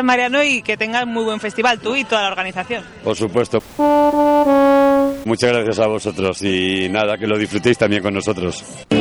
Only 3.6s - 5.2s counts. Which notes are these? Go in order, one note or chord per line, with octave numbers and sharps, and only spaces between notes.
D4
D4
C#4